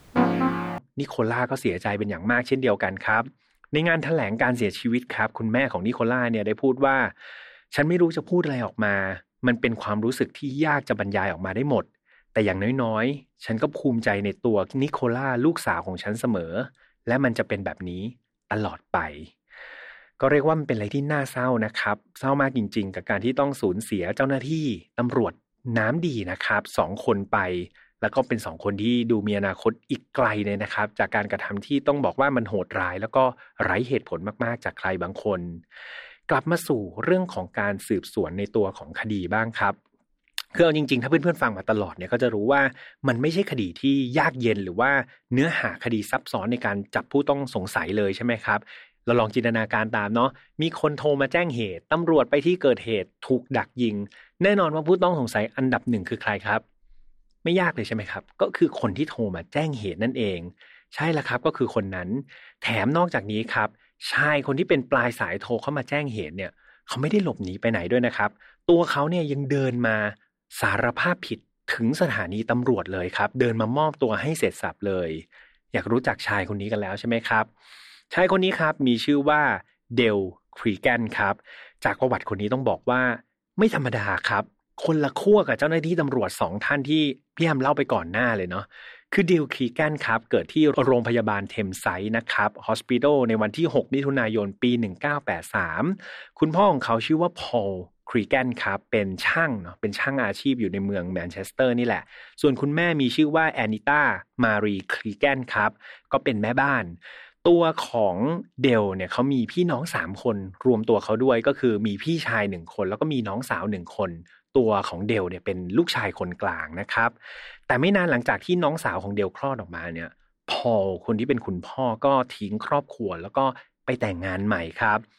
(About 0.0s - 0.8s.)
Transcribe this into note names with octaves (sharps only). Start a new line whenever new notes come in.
G#2 F3 A#3 B3 C#4
C4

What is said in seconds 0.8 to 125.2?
นิโคล่าก็เสียใจเป็นอย่างมากเช่นเดียวกันครับในงานถแถลงการเสียชีวิตครับ คุณแม่ของนิโคล่าเนี่ยได้พูดว่าฉันไม่รู้จะพูดอะไรออกมามันเป็นความรู้สึกที่ยากจะบรรยายออกมาได้หมดแต่อย่างน้อยๆ ฉันก็ภูมิใจในตัวนิโคล่าลูกสาวของฉันเสมอและมันจะเป็นแบบนี้ตลอดไปก็เรียกว่ามันเป็นอะไรที่น่าเศร้านะครับ เศร้ามากจริง ๆ กับการที่ต้องสูญเสียเจ้าหน้าที่ตำรวจน้ำดีนะครับสองคนไปแล้วก็เป็นสองคนที่ดูมีอนาคตอีกไกลเลยนะครับ จากการกระทำที่ต้องบอกว่ามันโหดร้าย แล้วก็ไร้เหตุผลมากๆ จากใครบางคนกลับมาสู่เรื่องของการสืบสวนในตัวของคดีบ้างครับคือเอาจริงๆ ถ้าเพื่อนๆฟังมาตลอดเนี่ยก็จะรู้ว่ามันไม่ใช่คดีที่ยากเย็นหรือว่าเนื้อหาคดีซับซ้อนในการจับผู้ต้องสงสัยเลยใช่ไหมครับเราลองจินตนาการตามเนาะมีคนโทรมาแจ้งเหตุตำรวจไปที่เกิดเหตุถูกดักยิงแน่นอนว่าผู้ต้องสงสัยอันดับหนึ่งคือใครครับไม่ยากเลยใช่ไหมครับ ก็คือคนที่โทรมาแจ้งเหตุนั่นเองใช่แล้วครับก็คือคนนั้นแถมนอกจากนี้ครับชายคนที่เป็นปลายสายโทรเข้ามาแจ้งเหตุเนี่ยเขาไม่ได้หลบหนีไปไหนด้วยนะครับตัวเขาเนี่ยยังเดินมาสารภาพผิดถึงสถานีตำรวจเลยครับ เดินมามอบตัวให้เสร็จสรรพเลยอยากรู้จักชายคนนี้กันแล้วใช่ไหมครับชายคนนี้ครับมีชื่อว่าเดลครีแกนครับจากประวัติคนนี้ต้องบอกว่าไม่ธรรมดาครับคนละขั้วกับเจ้าหน้าที่ตำรวจสองท่านที่พี่แฮมเล่าไปก่อนหน้าเลยเนาะ คือเดลครีแกนครับ เกิดที่โรงพยาบาลเทมไซด์นะครับ Hospital ในวันที่ 6 มิถุนายนปี 1983 คุณพ่อของเขาชื่อว่าพอล ครีแกนครับเป็นช่างเนาะเป็นช่างอาชีพอยู่ในเมืองแมนเชสเตอร์นี่แหละส่วนคุณแม่มีชื่อว่าแอนิต้ามารีครีแกนครับก็เป็นแม่บ้านตัวของเดลเนี่ยเขามีพี่น้องสามคนรวมตัวเขาด้วยก็คือมีพี่ชายหนึ่งคน แล้วก็มีน้องสาวหนึ่งคนตัวของเดลเนี่ยเป็นลูกชายคนกลางนะครับแต่ไม่นานหลังจากที่น้องสาวของเดลคลอดออกมาเนี่ยพอคนที่เป็นคุณพ่อก็ทิ้งครอบครัวแล้วก็ไปแต่งงานใหม่ครับ